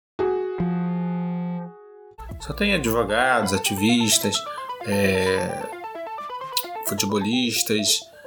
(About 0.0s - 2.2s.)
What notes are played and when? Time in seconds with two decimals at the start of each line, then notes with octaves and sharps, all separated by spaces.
0.19 F#4 G#4
0.60 F3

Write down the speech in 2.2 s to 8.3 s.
Só tem advogados, ativistas, é, futebolistas,